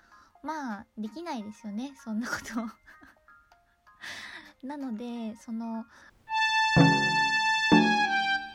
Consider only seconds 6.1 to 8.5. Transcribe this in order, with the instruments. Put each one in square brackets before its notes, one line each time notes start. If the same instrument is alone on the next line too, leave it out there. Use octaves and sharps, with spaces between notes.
[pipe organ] A5
[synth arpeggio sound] C#3 E3 G#3 C#4 F#4
[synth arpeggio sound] F3 A3 D4 F#4 [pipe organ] G#5
[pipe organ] G5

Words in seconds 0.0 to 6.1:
まあできないですよねそんなこと。なのでその